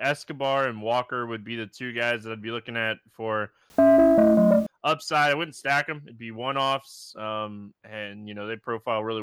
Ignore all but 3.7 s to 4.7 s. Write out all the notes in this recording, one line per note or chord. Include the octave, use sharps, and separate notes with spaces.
C#4 E5
E4 E5
A3 D#5
F#3 D#5
D5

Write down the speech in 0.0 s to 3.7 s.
Escobar and Walker would be the two guys that I'd be looking at for